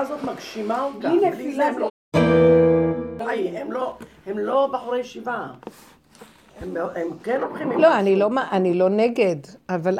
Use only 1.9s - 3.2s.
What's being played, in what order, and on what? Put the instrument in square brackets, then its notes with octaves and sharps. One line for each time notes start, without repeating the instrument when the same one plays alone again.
[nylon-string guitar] E2 E3 A#3 D5 D#5 G5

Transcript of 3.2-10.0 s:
לא חיים, יהיה. הם לא- הם לא בחורי ישיבה. הם הם כן לוקחים... לא. אני לא, אני לא נגד, אבל